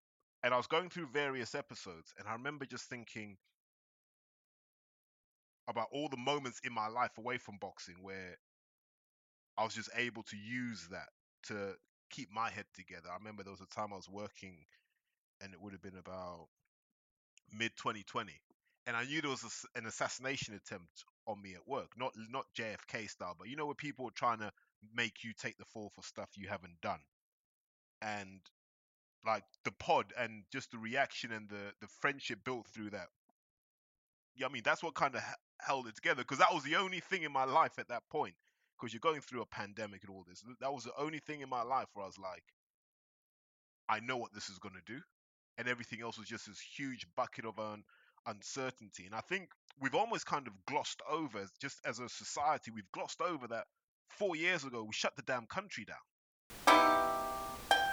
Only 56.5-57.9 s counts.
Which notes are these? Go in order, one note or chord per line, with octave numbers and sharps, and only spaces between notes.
B3 D#4 E4 G4
G5